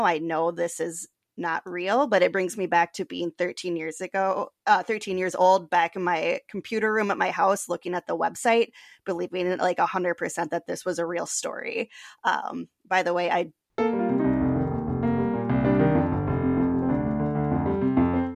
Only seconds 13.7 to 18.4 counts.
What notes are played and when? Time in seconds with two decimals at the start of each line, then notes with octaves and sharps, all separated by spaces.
13.78 A#3 A4
13.93 G3
13.99 F4
14.09 C3
14.19 D#4
14.24 C2
14.41 F1
14.56 D#3
14.72 D#2
14.87 F1
15.03 A#3
15.18 G3
15.34 A#2
15.50 C2
15.65 G3 D4
15.79 D#3
15.95 F2
16.11 G1
16.27 F1
16.42 C3
16.57 F2
16.73 F1
16.82 C4
16.89 D2 D4
17.05 A3
17.20 D3
17.35 D2
17.51 F2
17.66 G3
17.81 C3
17.97 F2
18.14 C4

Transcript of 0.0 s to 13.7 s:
I know this is not real, but it brings me back to being 13 years ago, uh, 13 years old, back in my computer room at my house, looking at the website, believing like 100% that this was a real story. Um, by the way, I